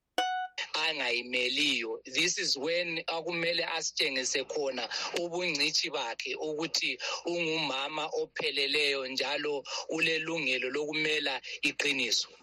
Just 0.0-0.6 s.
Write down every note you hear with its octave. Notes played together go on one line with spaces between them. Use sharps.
F#5